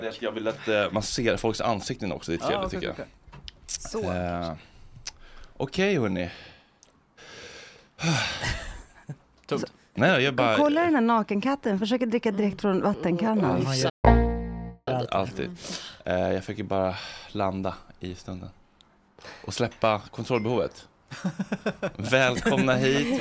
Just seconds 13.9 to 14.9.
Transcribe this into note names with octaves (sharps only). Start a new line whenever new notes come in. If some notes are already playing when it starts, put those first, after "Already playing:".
A#1 A#3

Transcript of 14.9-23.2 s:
Alltid. Eh, jag försöker bara landa i stunden. Och släppa kontrollbehovet. Välkomna hit.